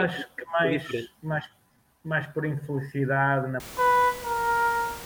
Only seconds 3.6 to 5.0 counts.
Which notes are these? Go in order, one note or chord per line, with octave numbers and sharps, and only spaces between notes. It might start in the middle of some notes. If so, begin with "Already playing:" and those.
B4
A#4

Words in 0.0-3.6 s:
é, acho que mais, mais, mais por infelicidade, na